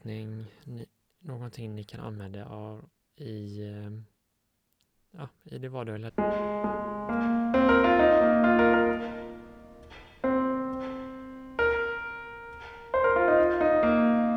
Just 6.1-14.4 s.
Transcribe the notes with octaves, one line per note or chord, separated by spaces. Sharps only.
G#3
G#3
A#3
C4
A#4
F4
D#4
A#3
F4
A#4
A#4
C4
A#4
C5
A#4
F4
D#4
F4
D#4
A#3